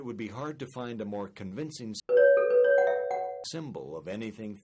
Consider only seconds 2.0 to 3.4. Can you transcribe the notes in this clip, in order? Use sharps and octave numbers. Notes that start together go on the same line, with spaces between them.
B4
C#5
A4
B4
C#5
F#5
E5
F#5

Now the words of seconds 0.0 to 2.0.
would be hard to find a more convincing